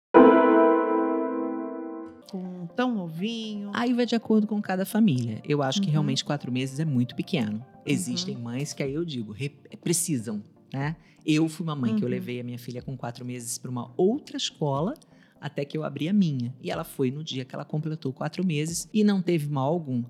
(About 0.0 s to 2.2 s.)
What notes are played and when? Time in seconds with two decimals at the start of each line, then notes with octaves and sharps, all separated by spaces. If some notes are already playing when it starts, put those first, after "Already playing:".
0.14 A3 B3 C4 E4 A#4 B4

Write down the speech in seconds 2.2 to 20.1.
com tão novinho? Aí vai de acordo com cada família. Eu acho uhum. que realmente quatro meses é muito pequeno. Existem uhum. mães que aí eu digo, precisam, né? Eu fui uma mãe uhum. que eu uhum. levei a minha filha com quatro meses para uma outra escola até que eu abri a minha. E ela foi no dia que ela completou quatro meses e não teve mal algum.